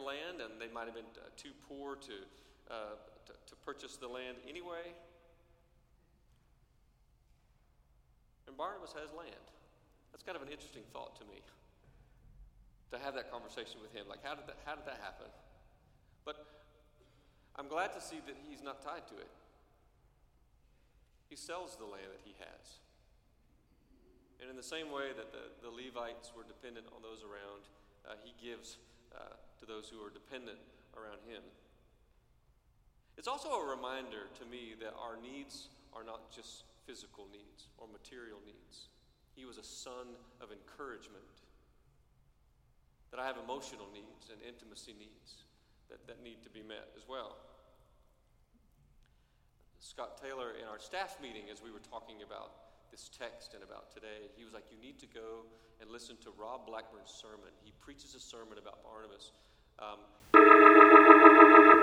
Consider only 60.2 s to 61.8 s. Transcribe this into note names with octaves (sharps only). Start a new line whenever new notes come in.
D#4 E4 G#4 A4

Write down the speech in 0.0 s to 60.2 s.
land, and they might have been uh, too poor to, uh, to, to purchase the land anyway. And Barnabas has land. That's kind of an interesting thought to me to have that conversation with him. Like, how did that, how did that happen? But I'm glad to see that he's not tied to it. He sells the land that he has. And in the same way that the, the Levites were dependent on those around, uh, he gives uh, to those who are dependent around him. It's also a reminder to me that our needs are not just physical needs or material needs. He was a son of encouragement that I have emotional needs and intimacy needs that, that need to be met as well. Scott Taylor, in our staff meeting, as we were talking about this text and about today, he was like, You need to go and listen to Rob Blackburn's sermon. He preaches a sermon about Barnabas. Um,